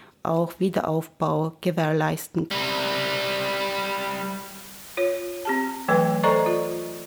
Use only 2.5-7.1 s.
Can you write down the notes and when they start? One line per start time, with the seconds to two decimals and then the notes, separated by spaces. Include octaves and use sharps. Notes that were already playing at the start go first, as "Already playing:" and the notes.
2.51 G3 E4
4.97 F4 C#5
5.45 C4 G4 A5
5.88 E3 F#3 A3 B4 G5
6.23 A4 C5 D5 D#5 A#5 C#6
6.46 F4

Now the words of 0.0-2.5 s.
auch Wiederaufbau gewährleisten